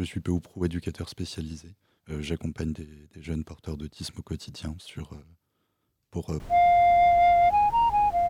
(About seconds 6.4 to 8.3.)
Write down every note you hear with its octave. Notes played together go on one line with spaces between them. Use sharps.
F5
G#5
A#5
G#5
F5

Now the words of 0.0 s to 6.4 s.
suis peu ou prou éducateur spécialisé. Euh, J'accompagne des, des jeunes porteurs d'autisme au quotidien sur, euh, pour, euh,